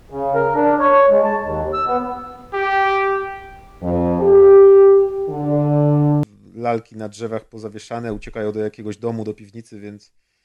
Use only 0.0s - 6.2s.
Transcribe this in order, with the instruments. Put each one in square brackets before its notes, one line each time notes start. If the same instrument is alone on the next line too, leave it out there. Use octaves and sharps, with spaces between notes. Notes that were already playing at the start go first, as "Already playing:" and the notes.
[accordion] C#3
A#4
D4
C#5
G#3
A5
D#2
E6
B3
[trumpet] G4
[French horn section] F2
G4
D3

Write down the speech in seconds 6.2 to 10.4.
lalki na drzewach pozawieszane, uciekają do jakiegoś domu, do piwnicy, więc...